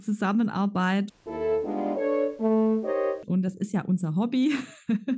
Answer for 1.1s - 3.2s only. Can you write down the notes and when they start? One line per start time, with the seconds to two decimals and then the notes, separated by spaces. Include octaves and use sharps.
1.27 D#2 E4 A4
1.63 G3 G#3 B3 D4 D#4 F4
1.96 D4 A4 B4 C#5
2.40 A3
2.83 D#4 G4 A#4 C5 C#5 D#5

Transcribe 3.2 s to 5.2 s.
Und das ist ja unser Hobby.